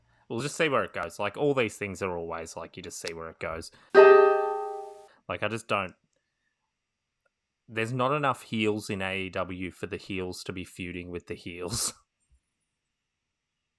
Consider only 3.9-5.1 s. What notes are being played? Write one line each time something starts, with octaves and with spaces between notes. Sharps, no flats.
G4 G#4 D#5 A5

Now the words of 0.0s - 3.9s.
We'll just see where it goes. Like all these things are always like you just see where it goes.